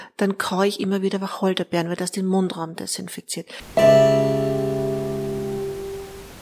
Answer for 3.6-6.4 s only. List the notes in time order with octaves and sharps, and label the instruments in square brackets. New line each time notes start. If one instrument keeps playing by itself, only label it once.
[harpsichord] C#2 D5 [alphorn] G4 [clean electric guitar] E5